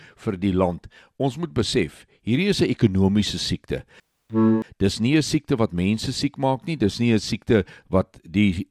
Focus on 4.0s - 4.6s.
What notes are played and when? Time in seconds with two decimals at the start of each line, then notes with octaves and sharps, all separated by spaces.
4.32 A2